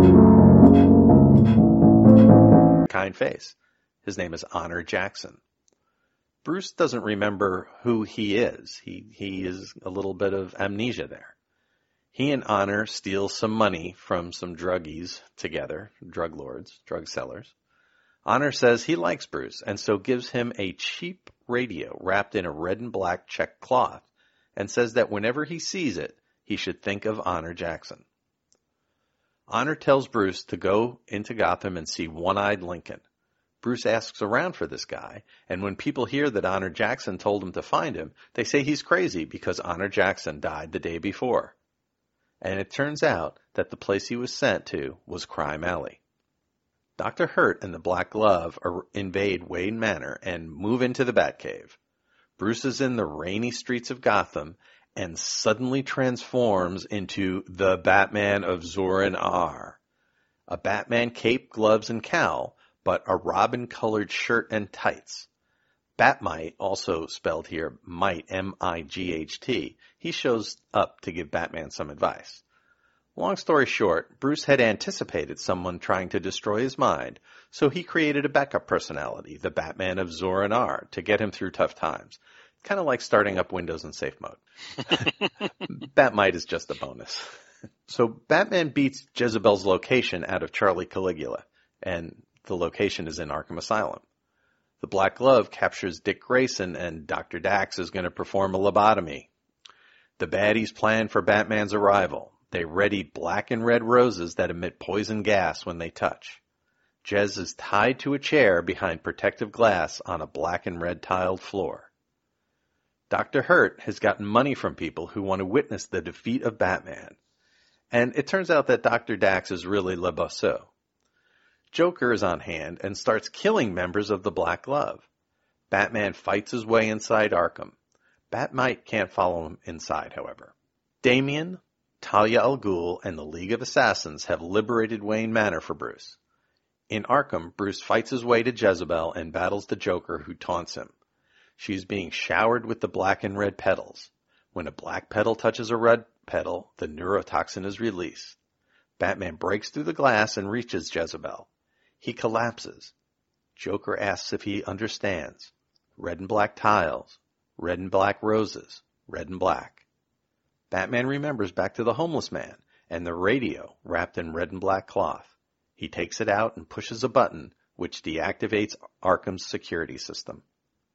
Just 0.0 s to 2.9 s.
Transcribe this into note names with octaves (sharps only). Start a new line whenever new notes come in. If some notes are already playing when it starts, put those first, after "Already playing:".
Already playing: C#2 F#2 F4
A3
F#1
C#3 A#3
A3
C#2
A2
A1
A1
A2 C4
A1
A1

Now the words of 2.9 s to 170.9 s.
kind face. His name is Honor Jackson. Bruce doesn't remember who he is. He, he is a little bit of amnesia there. He and Honor steal some money from some druggies together, drug lords, drug sellers. Honor says he likes Bruce and so gives him a cheap radio wrapped in a red and black check cloth and says that whenever he sees it, he should think of Honor Jackson. Honor tells Bruce to go into Gotham and see One-Eyed Lincoln. Bruce asks around for this guy, and when people hear that Honor Jackson told him to find him, they say he's crazy because Honor Jackson died the day before. And it turns out that the place he was sent to was Crime Alley. Dr. Hurt and the Black Glove invade Wayne Manor and move into the Batcave. Bruce is in the rainy streets of Gotham and suddenly transforms into the Batman of Zur-En-Arrh. A Batman cape, gloves, and cowl, but a robin colored shirt and tights. Batmite, also spelled here might, M-I-G-H-T, he shows up to give Batman some advice. Long story short, Bruce had anticipated someone trying to destroy his mind, so he created a backup personality, the Batman of Zur-En-Arrh, to get him through tough times. Kind of like starting up Windows in safe mode. Batmite is just a bonus. So Batman beats Jezebel's location out of Charlie Caligula, and the location is in Arkham Asylum. The Black Glove captures Dick Grayson, and Dr. Dax is going to perform a lobotomy. The baddies plan for Batman's arrival. They ready black and red roses that emit poison gas when they touch. Jez is tied to a chair behind protective glass on a black and red tiled floor. Dr. Hurt has gotten money from people who want to witness the defeat of Batman. And it turns out that Dr. Dax is really Le. Joker is on hand and starts killing members of the Black Glove. Batman fights his way inside Arkham. Batmite can't follow him inside, however. Damian, Talia al Ghul and the League of Assassins have liberated Wayne Manor for Bruce. In Arkham, Bruce fights his way to Jezebel and battles the Joker who taunts him. She is being showered with the black and red petals. When a black petal touches a red petal, the neurotoxin is released. Batman breaks through the glass and reaches Jezebel. He collapses. Joker asks if he understands. red and black tiles, red and black roses, red and black. Batman remembers back to the homeless man and the radio wrapped in red and black cloth. He takes it out and pushes a button which deactivates Arkham's security system.